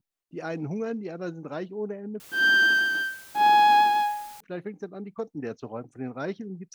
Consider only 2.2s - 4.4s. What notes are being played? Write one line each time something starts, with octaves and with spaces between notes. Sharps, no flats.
G6
G#5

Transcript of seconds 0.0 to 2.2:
Die einen hungern, die anderen sind reich ohne Ende.